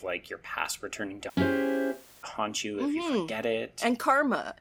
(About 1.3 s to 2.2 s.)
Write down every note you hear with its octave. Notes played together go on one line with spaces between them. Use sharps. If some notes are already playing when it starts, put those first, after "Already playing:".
C#4 E4 G4 G#4 C5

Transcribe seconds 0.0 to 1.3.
like your past returning to